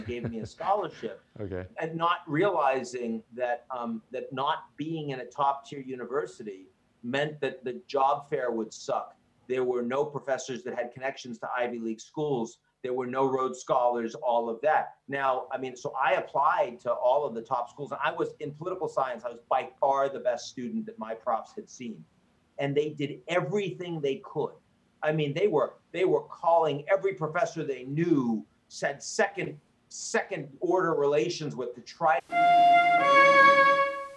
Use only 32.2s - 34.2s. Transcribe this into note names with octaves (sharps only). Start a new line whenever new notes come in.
F5
C#5